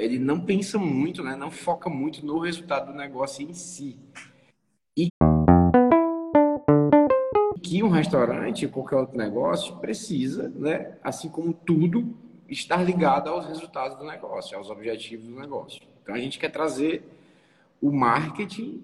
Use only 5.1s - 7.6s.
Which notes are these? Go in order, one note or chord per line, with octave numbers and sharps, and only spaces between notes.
D#2
F2
B3
E4
D4
D3
D4
C5
G#4